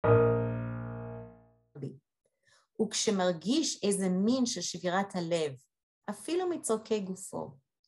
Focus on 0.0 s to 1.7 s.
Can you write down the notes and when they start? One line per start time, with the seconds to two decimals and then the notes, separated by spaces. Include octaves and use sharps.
0.04 A#1 A#4 D#6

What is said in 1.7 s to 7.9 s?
בי. וכשמרגיש איזה מין של שבירת הלב, אפילו מצורכי גופו,